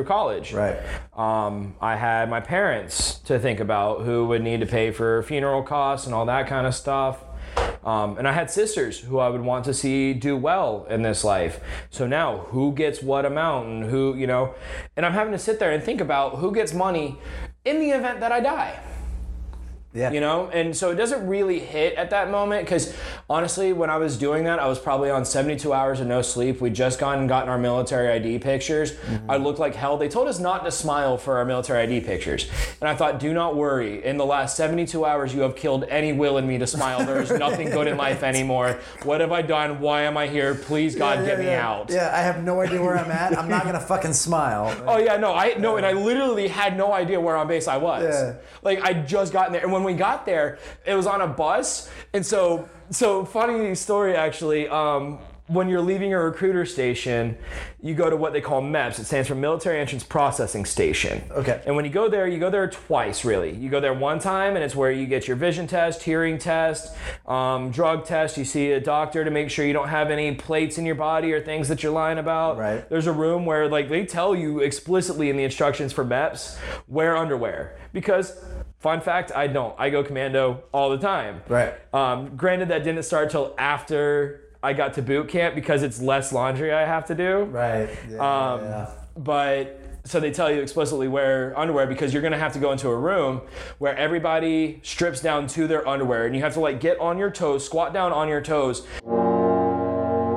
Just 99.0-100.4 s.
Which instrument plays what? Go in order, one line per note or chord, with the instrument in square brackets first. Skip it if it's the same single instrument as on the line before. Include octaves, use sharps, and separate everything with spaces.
[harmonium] F#2 A#2